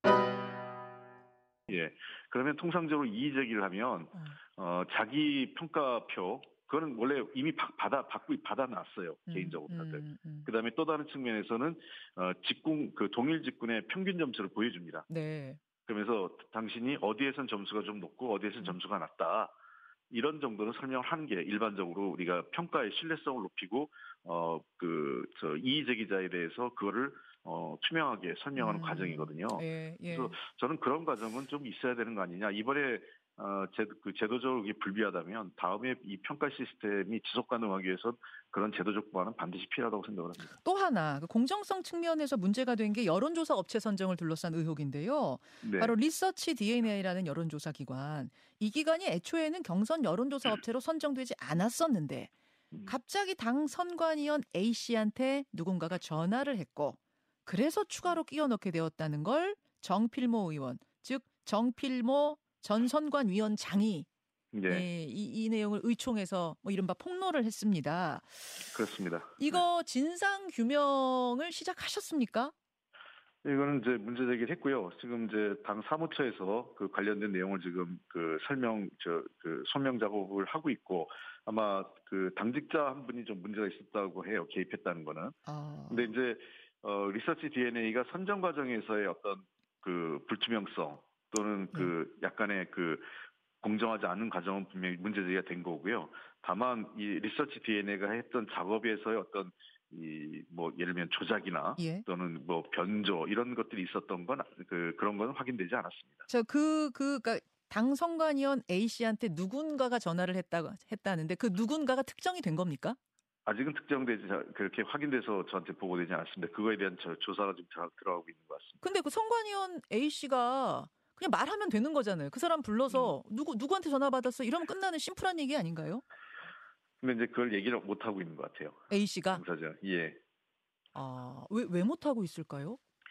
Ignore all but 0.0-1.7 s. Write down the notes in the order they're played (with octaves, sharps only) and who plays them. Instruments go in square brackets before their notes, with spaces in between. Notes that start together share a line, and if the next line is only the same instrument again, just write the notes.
[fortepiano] B2 G3 B4 D#5 B5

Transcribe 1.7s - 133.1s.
예. 그러면 통상적으로 이의 제기를 하면 어, 어 자기 평가표 그거는 원래 이미 받아 받고 받아놨어요 음, 개인적으로 다들. 음, 음. 그다음에 또 다른 측면에서는 어, 직군 그 동일 직군의 평균 점수를 보여줍니다. 네. 그러면서 당신이 어디에선 점수가 좀 높고 어디에선 점수가 낮다. 이런 정도는 설명을 하는 게 일반적으로 우리가 평가의 신뢰성을 높이고 어 그 저 이의제 기자에 대해서 그거를 어 투명하게 설명하는 음. 과정이거든요. 예, 예. 그래서 저는 그런 과정은 좀 있어야 되는 거 아니냐. 이번에 어, 제, 그 제도적으로 불비하다면 다음에 이 평가 시스템이 지속 가능하기 위해서 그런 제도적 보완은 반드시 필요하다고 생각을 합니다. 또 하나 그 공정성 측면에서 문제가 된 게 여론조사 업체 선정을 둘러싼 의혹인데요. 네. 바로 리서치 DNA라는 여론조사 기관. 이 기관이 애초에는 경선 여론조사 업체로 선정되지 않았었는데 음. 갑자기 당 선관위원 A 씨한테 누군가가 전화를 했고 그래서 추가로 끼워 넣게 되었다는 걸 정필모 의원, 즉 정필모 전 선관 위원장이 네. 네, 이, 이 내용을 의총해서 뭐 이른바 폭로를 했습니다. 그렇습니다. 이거 네. 진상 규명을 시작하셨습니까? 이거는 이제 문제 제기를 했고요. 지금 이제 당 사무처에서 그 관련된 내용을 지금 그 설명, 저, 그 소명 작업을 하고 있고 아마 그 당직자 한 분이 좀 문제가 있었다고 해요. 개입했다는 거는. 아. 근데 이제 어, 리서치 DNA가 선정 과정에서의 어떤 그 불투명성 또는 그 네. 약간의 그 공정하지 않은 과정은 분명히 문제제기가 된 거고요. 다만 이 리서치 DNA가 했던 작업에서의 어떤 이 뭐 예를 들면 조작이나 예. 또는 뭐 변조 이런 것들이 있었던 건 그 그런 건 확인되지 않았습니다. 저그그 그, 그러니까 당선관위원 A 씨한테 누군가가 전화를 했다 했다는데 그 누군가가 특정이 된 겁니까? 아직은 특정되지 그렇게 확인돼서 저한테 보고되지 않았습니다. 그거에 대한 저 조사가 지금 들어가고 있는 것 같습니다. 근데 그 선관위원 A 씨가 그냥 말하면 되는 거잖아요. 그 사람 불러서 음. 누구 누구한테 전화 받았어 이러면 끝나는 심플한 얘기 아닌가요? 근데 이제 그걸 얘기를 못 하고 있는 것 같아요. A 씨가 당사자 예. 아 왜 왜 못 하고 있을까요?